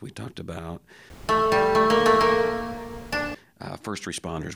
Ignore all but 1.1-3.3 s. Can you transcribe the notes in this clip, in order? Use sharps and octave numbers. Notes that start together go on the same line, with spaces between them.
A3
G3
A3
A#3
A3
A#3
D4